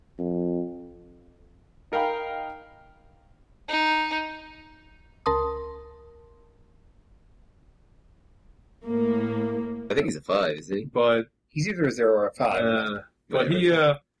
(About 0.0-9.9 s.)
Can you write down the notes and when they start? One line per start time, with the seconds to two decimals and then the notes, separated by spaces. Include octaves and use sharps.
0.19 F2
1.92 D#4 A#4 F5 G5 B5
3.68 D#4
5.26 C#2 A#4 A5 C6 D#6
8.85 A2 A#3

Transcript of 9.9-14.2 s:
I think know. he's a five, isn't he? but he's either a zero or a five. uh, but he, uh,